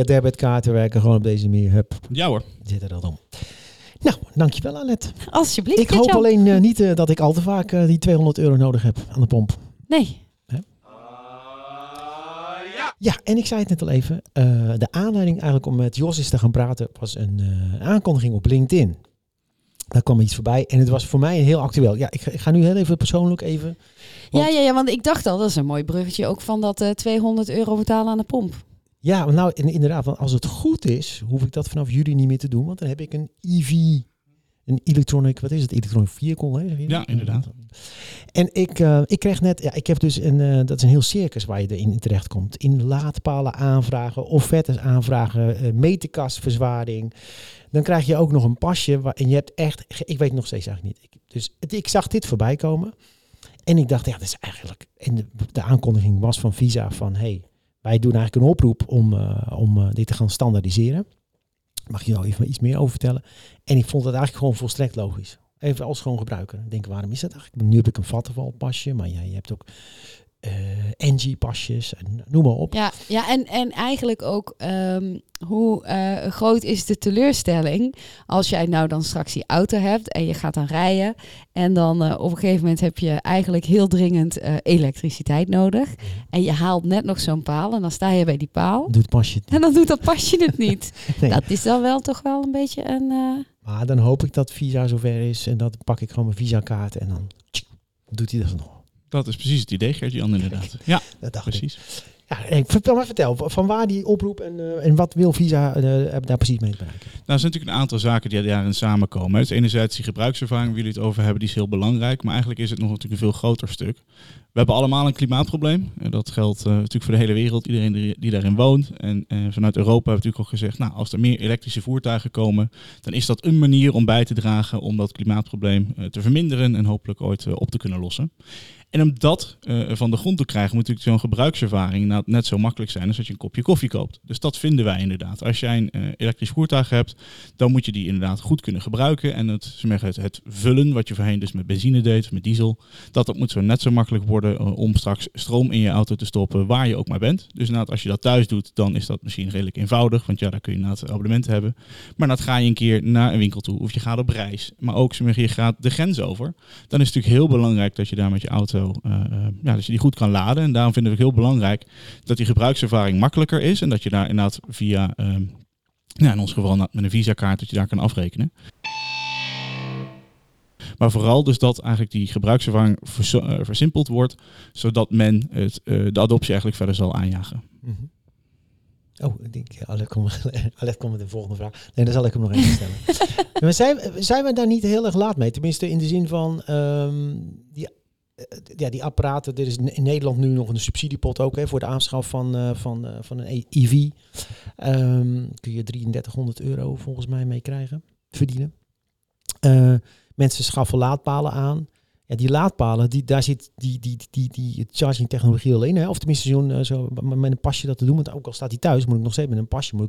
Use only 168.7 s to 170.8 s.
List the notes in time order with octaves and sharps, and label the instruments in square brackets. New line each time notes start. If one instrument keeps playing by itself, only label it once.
[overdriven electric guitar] C2 A5